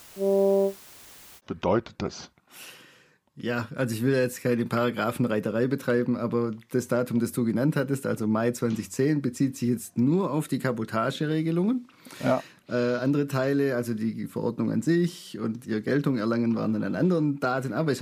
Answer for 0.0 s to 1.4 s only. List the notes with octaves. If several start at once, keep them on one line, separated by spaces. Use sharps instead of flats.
G3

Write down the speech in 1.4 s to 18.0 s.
bedeutet das? Ja, also ich will jetzt keine Paragraphenreiterei betreiben, aber das Datum, das du genannt hattest, also Mai 2010, bezieht sich jetzt nur auf die Kabotageregelungen. Ja. Äh, andere Teile, also die Verordnung an sich und ihr Geltung erlangen, waren dann an anderen Daten, aber ist